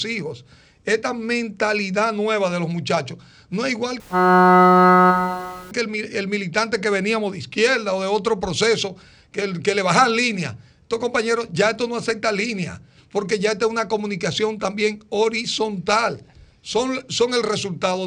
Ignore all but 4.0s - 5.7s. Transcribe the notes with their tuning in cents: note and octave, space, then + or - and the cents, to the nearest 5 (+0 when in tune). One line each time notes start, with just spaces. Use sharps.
F#3 -30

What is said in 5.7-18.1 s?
que el, el militante que veníamos de izquierda o de otro proceso que, el- que le bajan línea. Estos compañeros, ya esto no acepta línea, porque ya esta es una comunicación también horizontal. Son, son el resultado